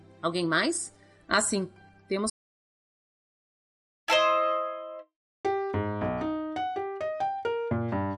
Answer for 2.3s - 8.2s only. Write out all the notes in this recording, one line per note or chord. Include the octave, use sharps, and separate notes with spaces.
E4 A4 C5 D#5
G4
G#2
B1
D#4
F#5
G4
D#5
G5
A#4
A#2
G2